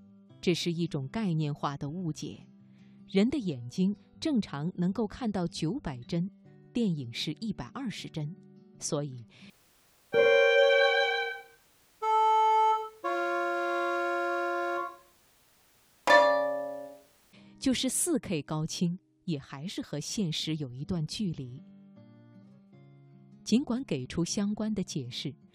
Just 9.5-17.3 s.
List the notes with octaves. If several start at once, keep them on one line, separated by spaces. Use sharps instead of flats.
A#4 C5 C#5 G5
A4
F4 C#5
C#3 D5